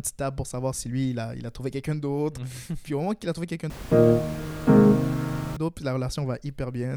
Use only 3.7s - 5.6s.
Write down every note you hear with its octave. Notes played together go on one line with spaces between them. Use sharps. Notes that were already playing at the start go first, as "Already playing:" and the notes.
A#2 D#3 A#3 D#4
C3 D#3 G#3 A#3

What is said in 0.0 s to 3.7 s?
une petite table pour savoir si lui, il a, il a trouvé quelqu'un d'autre. Mhm. Puis au moment qu'il a trouvé quelqu'un